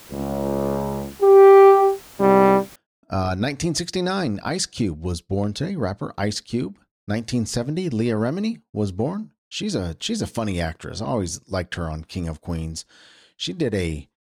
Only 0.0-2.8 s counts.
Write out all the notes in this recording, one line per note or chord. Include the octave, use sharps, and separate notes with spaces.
C#2
G4
C2 G#2 G3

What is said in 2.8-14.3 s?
Uh, 1969, Ice Cube was born today. Rapper Ice Cube. 1970, Leah Remini was born. She's a she's a funny actress. I always liked her on King of Queens. She did a